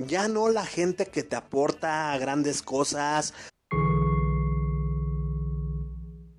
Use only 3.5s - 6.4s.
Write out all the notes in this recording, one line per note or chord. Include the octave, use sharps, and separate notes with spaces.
B1 D3 E3 G#4 C#6 C7